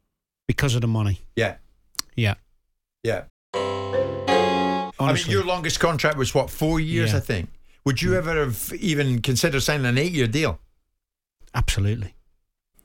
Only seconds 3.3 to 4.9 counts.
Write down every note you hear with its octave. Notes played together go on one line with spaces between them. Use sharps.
G2 C3
C#2 B4 C5
F#2 C#4 F4 G#4 A4 C5 F#5